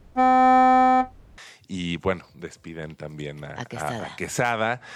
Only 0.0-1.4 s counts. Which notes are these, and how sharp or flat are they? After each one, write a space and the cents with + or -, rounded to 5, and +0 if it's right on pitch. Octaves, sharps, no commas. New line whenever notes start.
C4 -35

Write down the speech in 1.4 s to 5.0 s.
Y bueno, despiden también a, A Quesada. a Quesada.